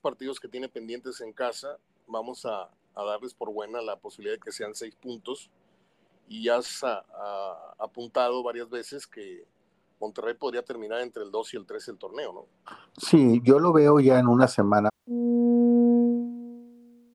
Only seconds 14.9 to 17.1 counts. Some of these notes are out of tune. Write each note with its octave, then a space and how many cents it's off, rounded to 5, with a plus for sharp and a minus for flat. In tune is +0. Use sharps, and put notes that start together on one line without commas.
A#3 +40